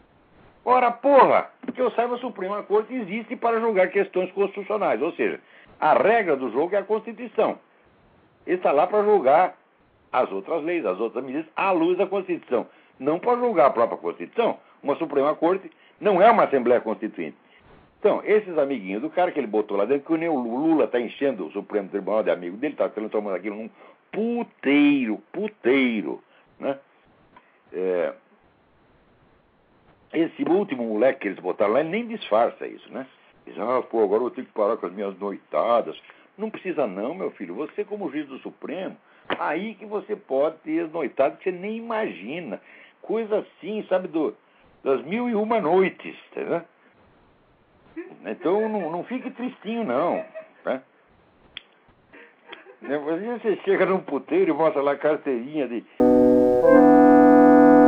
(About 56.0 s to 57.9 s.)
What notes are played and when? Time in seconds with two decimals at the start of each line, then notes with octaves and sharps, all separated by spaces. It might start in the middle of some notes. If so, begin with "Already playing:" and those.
Already playing: B2 B3 D4
56.62 E3 B3 D4 C5